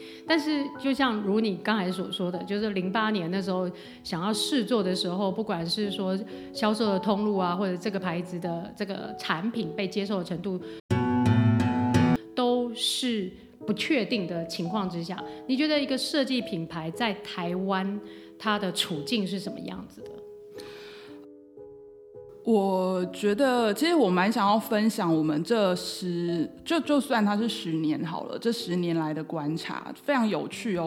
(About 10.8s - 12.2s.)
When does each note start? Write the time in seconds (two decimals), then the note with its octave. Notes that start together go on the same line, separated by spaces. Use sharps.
10.91 B2
11.26 A2
11.60 B2
11.94 B2 E3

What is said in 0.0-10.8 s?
但是就像如你刚才所说的，就是零八年那时候想要试做的时候，不管是说销售的通路啊，或者这个牌子的这个产品被接受的程度，